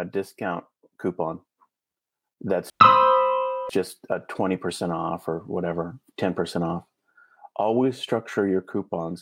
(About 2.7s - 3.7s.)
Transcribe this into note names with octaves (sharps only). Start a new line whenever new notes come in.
C5 B5 C6 D#6 E6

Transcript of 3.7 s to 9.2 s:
just a twenty percent off or whatever, ten percent off, always structure your coupons